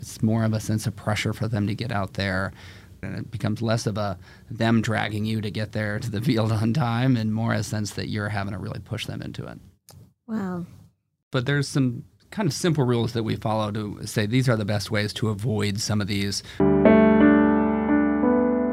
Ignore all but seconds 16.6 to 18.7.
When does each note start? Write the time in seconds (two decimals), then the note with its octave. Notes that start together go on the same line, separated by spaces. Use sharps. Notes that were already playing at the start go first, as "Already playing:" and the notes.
Already playing: D2 D3 G3
16.85 A3
17.20 D4
17.89 D4
18.23 B3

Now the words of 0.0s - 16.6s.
It's more of a sense of pressure for them to get out there. And it becomes less of a them dragging you to get there to the field on time and more a sense that you're having to really push them into it. Wow. But there's some kind of simple rules that we follow to say these are the best ways to avoid some of these